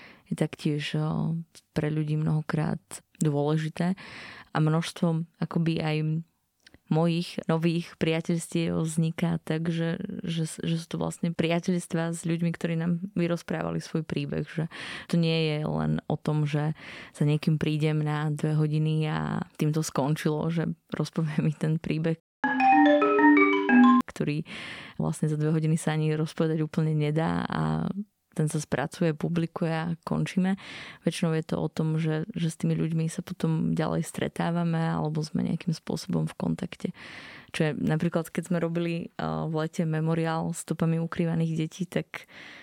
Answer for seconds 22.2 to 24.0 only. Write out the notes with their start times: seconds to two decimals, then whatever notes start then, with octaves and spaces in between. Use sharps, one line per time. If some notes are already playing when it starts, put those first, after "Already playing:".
22.44 C4
22.60 G5
22.72 D4
22.86 D5
23.02 G#4
23.19 D4
23.37 G4
23.53 B5
23.69 B3
23.84 C6